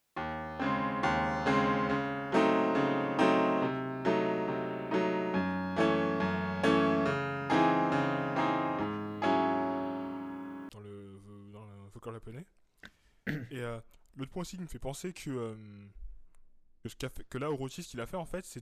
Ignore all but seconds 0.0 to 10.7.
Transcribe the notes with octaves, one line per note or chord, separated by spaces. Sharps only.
D#2
C#3 G#3 C4
D#2
C#3 G#3 C4
C#3
F#3 A3 C4 D#4
C#3
F#3 A3 C4 D#4
C3
F#3 A3 D#4
C3
F#3 A3 D#4
F#2
E3 A3 C#4
F#2
E3 A3 C#4
C#3
E3 C4 D#4 G#4
C#3
E3 C4 D#4 G#4
G#2
F#3 C#4 E4 G#4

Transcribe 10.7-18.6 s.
dans le, dans le folklore japonais. Et euh, l'autre point aussi qui me fait penser que euh, Que, ce fait- que là, Orochi, ce qu'il a fait, en fait,